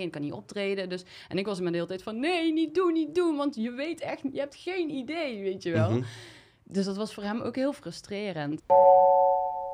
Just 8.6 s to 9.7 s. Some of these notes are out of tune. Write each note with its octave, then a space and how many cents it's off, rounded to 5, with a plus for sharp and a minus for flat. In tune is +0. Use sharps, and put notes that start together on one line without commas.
C#5 +0 F#5 +0 A5 +0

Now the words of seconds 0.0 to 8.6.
En kan niet optreden. Dus, en ik was me de hele tijd van, nee, niet doen, niet doen. Want je weet echt, je hebt geen idee, weet je wel. Mhm. Dus dat was voor hem ook heel frustrerend.